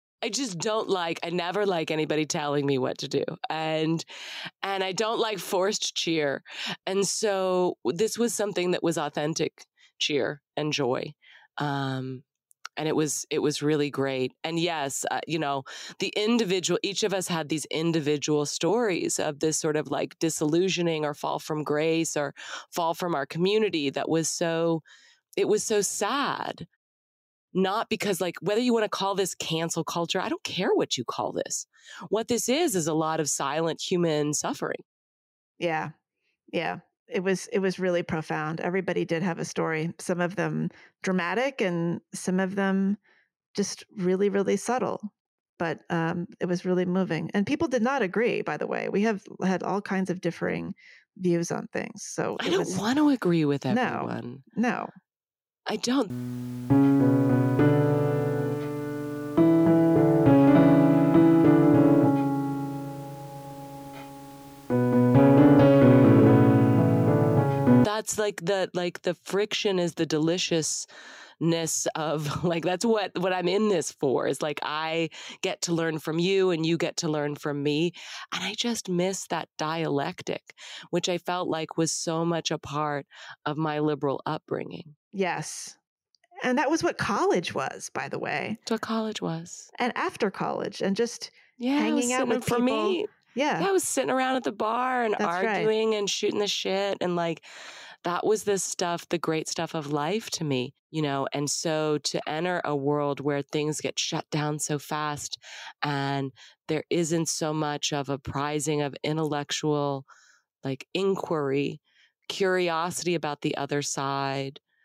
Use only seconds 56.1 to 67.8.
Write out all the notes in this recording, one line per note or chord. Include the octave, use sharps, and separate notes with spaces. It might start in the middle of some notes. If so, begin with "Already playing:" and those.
Already playing: B2
C#3 C#4
B2 B3
B2 B3
D3 D4
E3 E4
E3 E4
D3 D4
C#3 C#4
D4
E3 E4
E3 E4
D3 D4
D4
C#3 C#4
C#3 C#4
B2 B3
B2 B3
C#3 C#4
D3 D4
C#3 C#4
B2 B3
A2 A3
A3
B2 B3
E3 E4
D3 D4
C#3 C#4
B2 B3